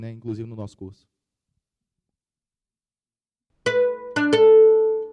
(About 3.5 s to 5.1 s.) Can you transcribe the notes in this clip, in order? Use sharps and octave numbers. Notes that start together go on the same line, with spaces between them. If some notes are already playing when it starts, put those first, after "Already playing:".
B4
D4
A4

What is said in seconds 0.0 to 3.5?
né, inclusive no nosso curso.